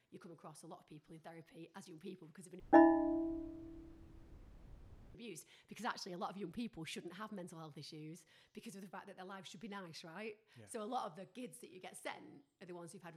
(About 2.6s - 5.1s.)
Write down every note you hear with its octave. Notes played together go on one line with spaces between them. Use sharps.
D4 E4 D#5 E5 B5